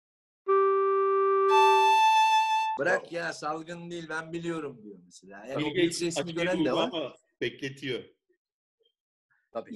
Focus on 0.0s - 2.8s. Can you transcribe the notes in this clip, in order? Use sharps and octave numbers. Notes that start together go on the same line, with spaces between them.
G4
A5